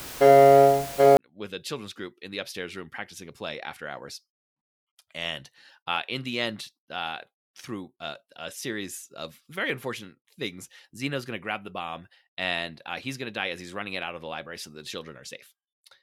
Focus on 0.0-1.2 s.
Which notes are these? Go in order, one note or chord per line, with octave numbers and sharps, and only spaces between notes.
C#3
C#3